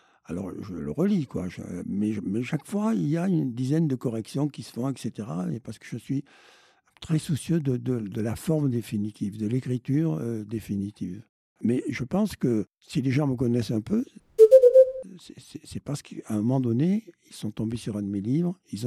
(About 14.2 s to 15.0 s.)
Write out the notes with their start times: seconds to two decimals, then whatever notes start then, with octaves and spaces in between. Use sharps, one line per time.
14.39 A4
14.51 C5
14.62 B4
14.74 C5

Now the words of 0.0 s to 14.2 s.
Alors je le relis, quoi. Mais, chaque fois, il y a une dizaine de corrections qui se font, etc. Et parce que je suis très soucieux de la forme définitive, de l'écriture euh, définitive. Mais je pense que si les gens me connaissent un peu,